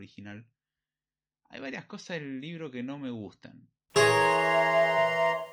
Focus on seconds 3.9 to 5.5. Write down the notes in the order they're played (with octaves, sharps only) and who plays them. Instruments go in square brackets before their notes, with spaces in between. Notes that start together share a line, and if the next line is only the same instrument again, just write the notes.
[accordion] E3 A#5 C6 [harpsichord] G#4 [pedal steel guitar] A#4 C#5 [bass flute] E5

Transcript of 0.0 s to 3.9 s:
original. Hay varias cosas del libro que no me gustan,